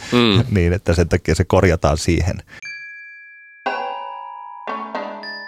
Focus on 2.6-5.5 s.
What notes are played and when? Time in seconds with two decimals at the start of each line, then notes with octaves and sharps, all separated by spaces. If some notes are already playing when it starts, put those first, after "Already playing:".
2.62 G#6 D7
3.66 B4 C#5 G5 G#5 A#5 B5
4.67 A3 C#4
4.95 G#3 D4 E4
5.23 A6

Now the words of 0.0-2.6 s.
mm. niin, että sen takia se korjataan siihen,